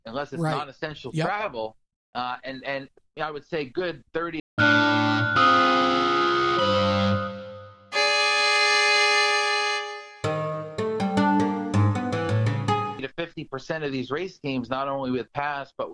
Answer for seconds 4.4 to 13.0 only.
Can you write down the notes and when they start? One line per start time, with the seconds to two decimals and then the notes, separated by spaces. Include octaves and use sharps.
4.59 A2 D4 F6 F#6
5.36 C4 F4 G#4 D#6 E6
6.59 G2 C5 B5
7.93 G#4 D5
10.24 D#3
10.78 A3
11.00 G3
11.17 D4
11.40 A#3
11.74 G#2
11.95 B3
12.13 E3
12.29 A2
12.46 C#3
12.68 G#4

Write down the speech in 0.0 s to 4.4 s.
unless it's Right. non-essential Yep. travel. Uh, and and I would say good 30